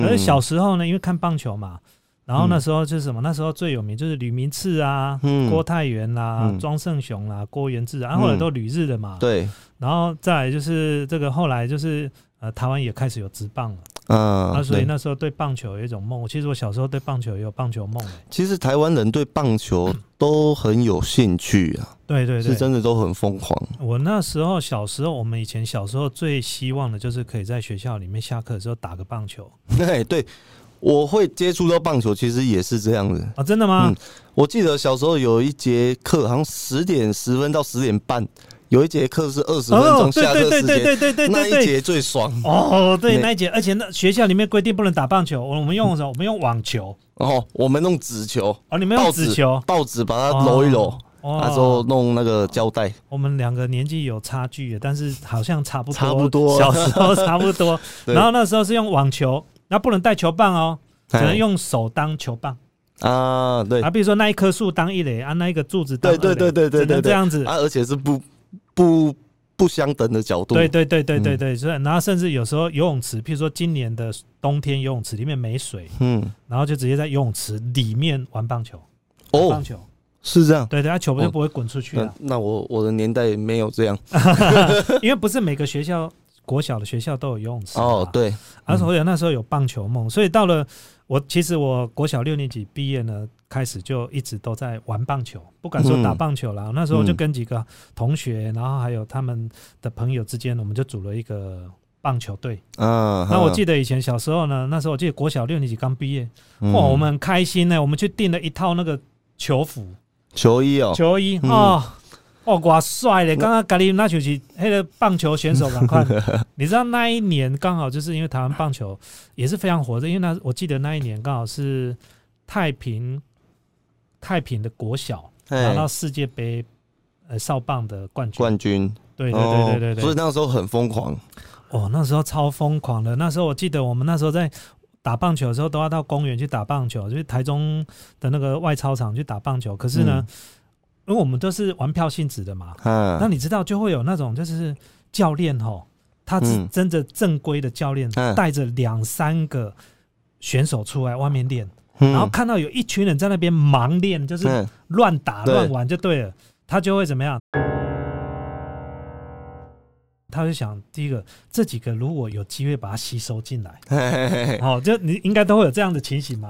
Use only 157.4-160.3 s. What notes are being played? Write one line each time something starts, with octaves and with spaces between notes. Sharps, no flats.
E1 C#2 A4 G#6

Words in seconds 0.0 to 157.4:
可是小时候呢，因为看棒球嘛，然后那嗯时候就是什么？那时候最有名就是吕明次啊、嗯。郭泰源啦、嗯。庄胜雄啦、郭元志啊，啊后来都旅日的嘛。对，然后再来就是这个后来就是呃，台湾也开始有职棒了嗯啊，所以那时候对棒球有一种梦。其实我小时候对棒球也有棒球梦、欸，其实台湾人对棒球都很有兴趣啊，对对对，是真的都很疯狂。我那时候小时候，我们以前小时候最希望的就是可以在学校里面下课的时候打个棒球对对，我会接触到棒球，其实也是这样子。啊，真的吗？嗯我记得小时候有一节课，好像十点十分到十点半有一节课是二十分钟下课时间，对对对对对对对。那一节最爽。哦，对那那一节，而且那学校里面规定不能打棒球，我们用什么？我们用网球。哦，我们弄纸球，哦，你们用纸球。报纸把它揉一揉，哦那时候弄那个胶带。我们两个年纪有差距，但是好像差不多，差不多小时候差不多。然后那时候是用网球，那不能带球棒哦，只能哎用手当球棒啊，对啊。比如说那一棵树当一垒啊，那一个柱子当对二垒对对对对只能对，这样子。啊，而且是不不不相等的角度。对对对对对嗯对，所以然后甚至有时候游泳池，譬如说今年的冬天游泳池里面没水，嗯，然后就直接在游泳池里面玩棒球。哦棒哦，球，是这样。对对，它球就哦不会滚出去那了，那我我的年代没有这样。因为不是每个学校国小的学校都有游泳池哦，对，而且那时候有棒球梦，所以到了我其实我国小六年级毕业呢，开始就一直都在玩棒球，不敢说打棒球啦。那时候就跟几个同学，然后还有他们的朋友之间，我们就组了一个棒球队。啊，那我记得以前小时候呢，那时候我记得国小六年级刚毕业，哇，我们很开心呢，我们去订了一套那个球服、球衣哦，球衣嗯哦。哦，哇帅嘞！刚刚咖喱那就是那个棒球选手，赶快！你知道那一年刚好就是因为台湾棒球也是非常火的，因为那我记得那一年刚好是太平太平的国小拿哎到世界杯呃少棒的冠军，冠军，对对对对对哦所以对。那时候很疯狂。哦，那时候超疯狂的。那时候我记得我们那时候在打棒球的时候，都要到公园去打棒球，就是台中的那个外操场去打棒球。可是呢，因为我们都是玩票性质的嘛，嗯，那你知道就会有那种就是教练哦，他是嗯。真的正规的教练，嗯带着两三个选手出来外面练，嗯。然后看到有一群人在那边盲练，就是嗯乱打乱玩就对了。他就会怎么样？